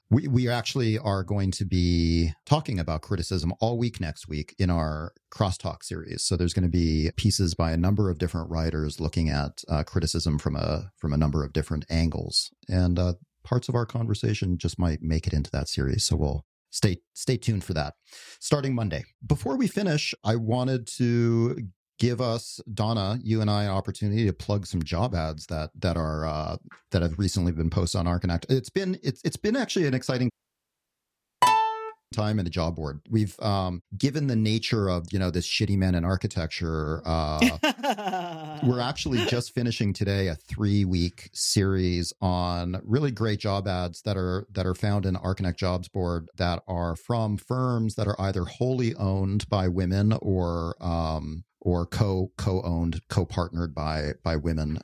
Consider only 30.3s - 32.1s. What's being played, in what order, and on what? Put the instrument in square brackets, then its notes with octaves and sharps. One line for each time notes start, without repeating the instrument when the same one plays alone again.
[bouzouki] A4 A5 [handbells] B5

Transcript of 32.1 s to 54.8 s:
time in the job board. We've um, given the nature of you know this shitty man in architecture uh, we're actually just finishing today a three week series on really great job ads that are that are found in Archinect Jobs Board that are from firms that are either wholly owned by women or um, or co co owned co partnered by by women.